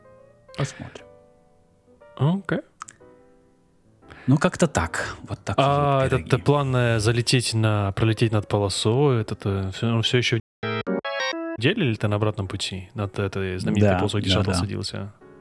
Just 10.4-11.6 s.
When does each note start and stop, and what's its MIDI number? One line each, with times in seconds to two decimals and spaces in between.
10.63 10.81 45
10.63 10.81 68
10.63 10.81 70
10.63 10.81 76
10.63 10.81 79
10.87 10.99 54
10.87 10.99 55
10.87 10.99 58
10.87 10.99 61
11.05 11.19 73
11.05 11.19 76
11.05 11.19 80
11.20 11.31 72
11.20 11.31 79
11.20 11.31 82
11.20 11.31 85
11.20 11.31 94
11.33 11.55 64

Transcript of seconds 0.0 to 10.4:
Посмотрим. Окей. Ну, как-то так. Вот так. А этот план залететь на, пролететь над полосой, этот, э, все, он все еще в